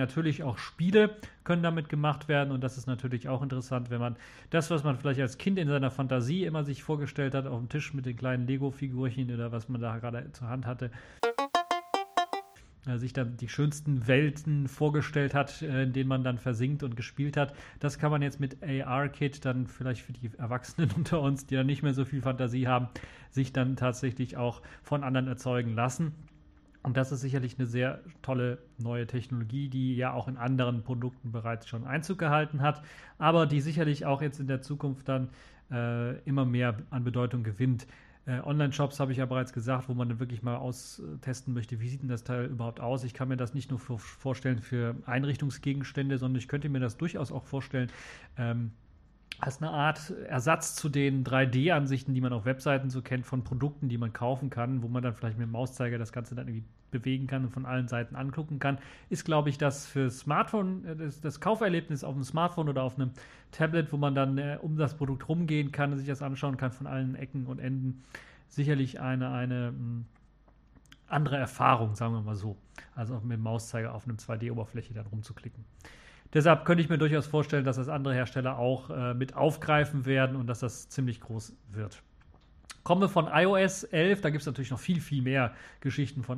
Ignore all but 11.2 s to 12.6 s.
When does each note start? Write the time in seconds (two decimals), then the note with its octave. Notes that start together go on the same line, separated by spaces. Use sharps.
11.23 A#3
11.38 C#4
11.55 F4
11.71 F4
11.94 G4
12.17 F4
12.33 G4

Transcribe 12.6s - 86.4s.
sich dann die schönsten Welten vorgestellt hat, äh, in denen man dann versinkt und gespielt hat. Das kann man jetzt mit AR-Kit dann vielleicht für die Erwachsenen unter uns, die dann nicht mehr so viel Fantasie haben, sich dann tatsächlich auch von anderen erzeugen lassen. Und das ist sicherlich eine sehr tolle neue Technologie, die ja auch in anderen Produkten bereits schon Einzug gehalten hat, aber die sicherlich auch jetzt in der Zukunft dann äh, immer mehr an Bedeutung gewinnt. Äh, Online-Shops habe ich ja bereits gesagt, wo man dann wirklich mal austesten möchte, wie sieht denn das Teil überhaupt aus. Ich kann mir das nicht nur vorstellen für Einrichtungsgegenstände, sondern ich könnte mir das durchaus auch vorstellen, ähm, als eine Art Ersatz zu den 3D-Ansichten, die man auf Webseiten so kennt, von Produkten, die man kaufen kann, wo man dann vielleicht mit dem Mauszeiger das Ganze dann irgendwie bewegen kann und von allen Seiten angucken kann, ist, glaube ich, das für Smartphone, äh, das, das, Kauferlebnis auf einem Smartphone oder auf einem Tablet, wo man dann äh, um das Produkt rumgehen kann sich das anschauen kann von allen Ecken und Enden, sicherlich eine, eine hm, andere Erfahrung, sagen wir mal so, als auch mit dem Mauszeiger auf einem 2D-Oberfläche dann rumzuklicken. Deshalb könnte ich mir durchaus vorstellen, dass das andere Hersteller auch äh, mit aufgreifen werden und dass das ziemlich groß wird. Kommen wir von iOS 11, da gibt es natürlich noch viel, viel mehr Geschichten von